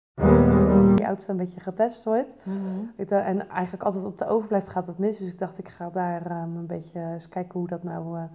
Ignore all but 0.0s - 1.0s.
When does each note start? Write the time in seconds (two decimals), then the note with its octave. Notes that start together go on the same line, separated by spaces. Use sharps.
0.21 D#2 A#2 G3 G#3 B3
0.66 A#2 G3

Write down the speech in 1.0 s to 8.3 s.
die oudste een beetje gepest wordt. Mm -hmm. en eigenlijk altijd op de overblijf gaat het mis, dus ik dacht ik ga daar um, een beetje eens kijken hoe dat nou,